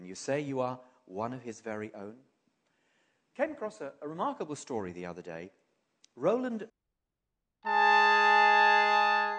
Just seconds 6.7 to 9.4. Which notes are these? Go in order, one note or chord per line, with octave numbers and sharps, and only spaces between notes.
G#3 G#4 G#5 A5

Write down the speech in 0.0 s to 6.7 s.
you say you are one of his very own? Came across a, a remarkable story the other day. Roland